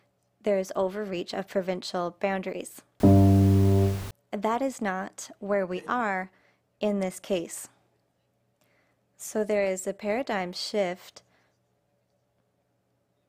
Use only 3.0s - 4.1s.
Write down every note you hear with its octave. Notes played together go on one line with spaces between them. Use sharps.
G2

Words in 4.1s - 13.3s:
That is not where we are in this case. So there is a paradigm shift.